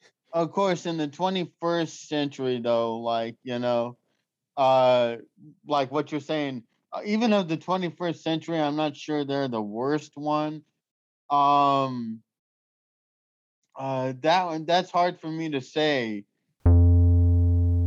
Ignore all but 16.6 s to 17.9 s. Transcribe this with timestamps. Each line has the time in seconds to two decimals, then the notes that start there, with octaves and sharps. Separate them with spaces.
16.66 F2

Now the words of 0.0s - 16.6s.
Of course, in the 21st century, though, like you know, uh, like what you're saying, uh, even of the 21st century, I'm not sure they're the worst one. Um, uh, that one that's hard for me to say.